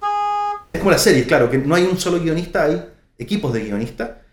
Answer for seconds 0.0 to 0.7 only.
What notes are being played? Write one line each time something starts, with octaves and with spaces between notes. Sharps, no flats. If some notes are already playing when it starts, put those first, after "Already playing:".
G#4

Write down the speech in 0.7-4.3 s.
es como la serie, claro, que no hay un solo guionista, hay equipos de guionistas.